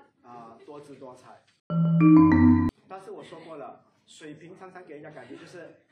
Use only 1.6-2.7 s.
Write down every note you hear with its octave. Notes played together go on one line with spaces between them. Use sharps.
E3
E3
E3 D#4
F#2 C#4
F#2 B3